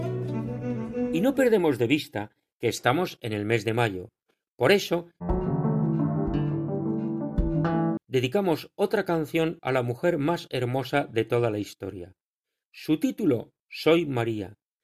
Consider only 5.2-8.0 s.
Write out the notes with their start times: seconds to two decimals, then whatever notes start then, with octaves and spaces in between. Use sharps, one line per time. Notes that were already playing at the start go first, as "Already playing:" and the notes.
Already playing: F2
5.29 D#3 F#3
5.46 C#3
5.64 A3
5.81 E3
5.99 G2
6.16 G3
6.27 D#3
6.33 D3 E3
6.51 A2
6.68 G3
6.86 A3
7.03 E3
7.21 D4
7.38 D#3 E3
7.56 G2
7.64 E3
7.73 A3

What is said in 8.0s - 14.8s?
dedicamos otra canción a la mujer más hermosa de toda la historia. Su título soy María,